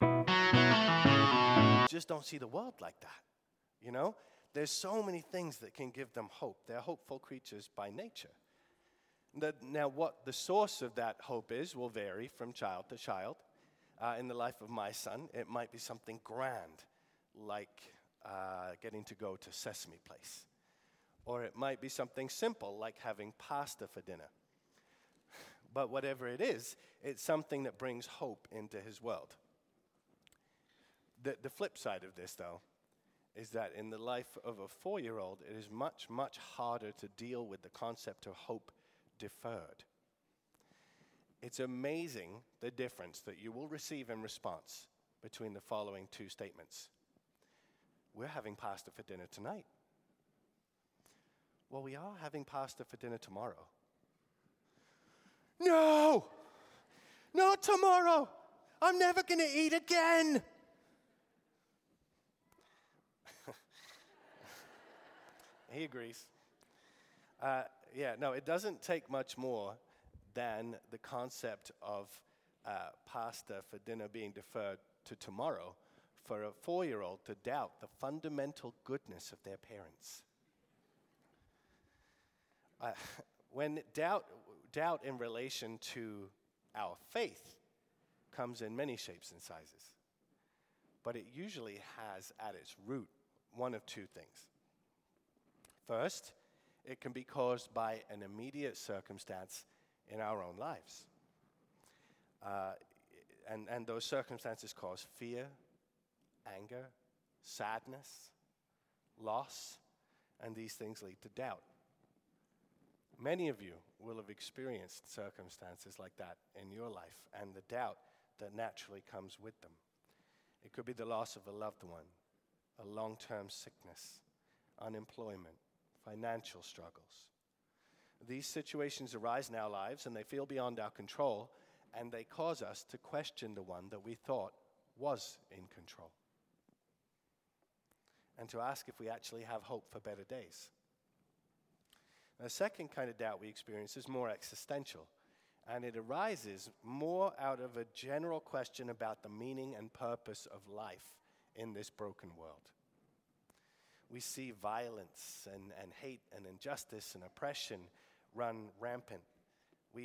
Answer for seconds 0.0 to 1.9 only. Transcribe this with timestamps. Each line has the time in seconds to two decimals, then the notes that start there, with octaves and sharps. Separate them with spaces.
0.02 B2 B3 E4
0.28 F#3
0.53 B2 F#3 B3 E4
0.71 A3
0.88 E3
1.05 A2 C#3 A3 C#4 E4
1.31 B2
1.56 A2 A3 C#4 E4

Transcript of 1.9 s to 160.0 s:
just don't see the world like that. You know? There's so many things that can give them hope. They're hopeful creatures by nature. Now, what the source of that hope is will vary from child to child. Uh, in the life of my son, it might be something grand, like uh, getting to go to Sesame Place. Or it might be something simple, like having pasta for dinner. But whatever it is, it's something that brings hope into his world. The, the flip side of this, though, is that in the life of a four year old, it is much, much harder to deal with the concept of hope deferred. It's amazing the difference that you will receive in response between the following two statements We're having pasta for dinner tonight. Well, we are having pasta for dinner tomorrow. No! Not tomorrow! I'm never to eat again! He agrees. Uh, yeah, no, it doesn't take much more than the concept of uh, pasta for dinner being deferred to tomorrow for a four year old to doubt the fundamental goodness of their parents. Uh, when doubt, doubt in relation to our faith comes in many shapes and sizes, but it usually has at its root one of two things. First, it can be caused by an immediate circumstance in our own lives. Uh, and, and those circumstances cause fear, anger, sadness, loss, and these things lead to doubt. Many of you will have experienced circumstances like that in your life and the doubt that naturally comes with them. It could be the loss of a loved one, a long term sickness, unemployment, financial struggles. These situations arise in our lives and they feel beyond our control, and they cause us to question the one that we thought was in control. And to ask if we actually have hope for better days. The second kind of doubt we experience is more existential, and it arises more out of a general question about the meaning and purpose of life in this broken world. We see violence and, and hate and injustice and oppression run rampant. We